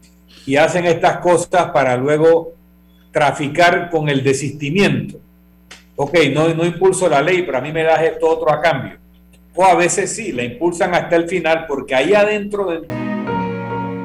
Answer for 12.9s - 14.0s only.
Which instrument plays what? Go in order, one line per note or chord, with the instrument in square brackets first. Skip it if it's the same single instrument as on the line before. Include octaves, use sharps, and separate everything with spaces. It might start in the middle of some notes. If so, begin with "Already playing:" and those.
Already playing: [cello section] B2 G#3 B3 D#4
[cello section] A#2 F#3 C#4 [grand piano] A#4
[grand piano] A#4